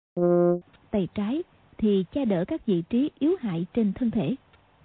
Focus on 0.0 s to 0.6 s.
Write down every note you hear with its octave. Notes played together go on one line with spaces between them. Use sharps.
F3